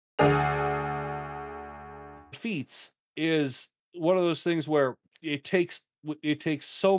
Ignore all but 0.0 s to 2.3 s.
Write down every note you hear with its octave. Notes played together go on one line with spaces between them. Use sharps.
D2 D4 G#4 F7